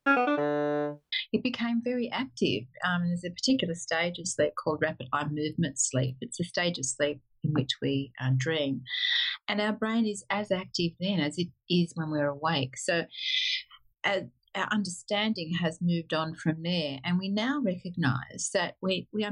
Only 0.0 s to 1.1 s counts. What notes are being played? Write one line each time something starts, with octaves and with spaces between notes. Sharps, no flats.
C#4
B3
D4
D3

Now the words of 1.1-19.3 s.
It became very active. Um, there's a particular stage of sleep called rapid eye movement sleep. It's a stage of sleep in which we uh, dream, and our brain is as active then as it is when we're awake. So. Uh, our understanding has moved on from there, and we now recognize that we, we are